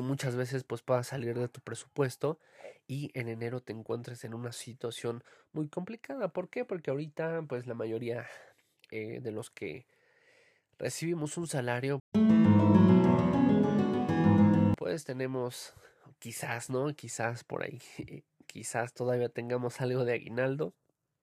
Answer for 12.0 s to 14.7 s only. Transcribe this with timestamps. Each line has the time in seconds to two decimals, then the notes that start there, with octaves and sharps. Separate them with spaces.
12.14 A3
12.29 E3
12.44 G#2
12.59 E4
12.74 F#3
12.88 B2
13.04 E2
13.19 B3
13.33 C#4
13.49 G#3
13.63 D3
13.78 F#4
13.93 B3
14.09 E3
14.24 G#2
14.38 G#2
14.53 B3